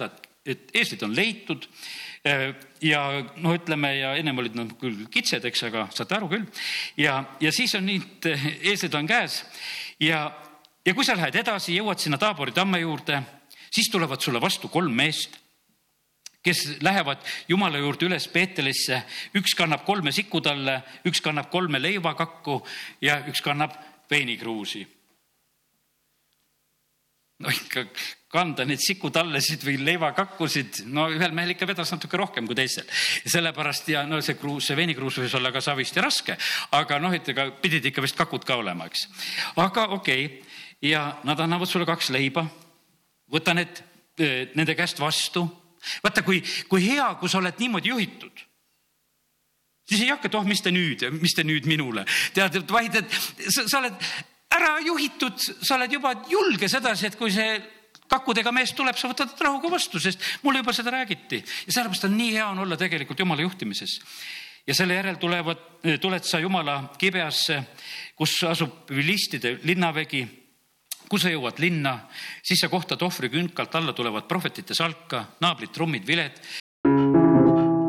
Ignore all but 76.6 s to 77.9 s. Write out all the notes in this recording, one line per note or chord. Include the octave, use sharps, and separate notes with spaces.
C#3
E3
C#3
C3
E3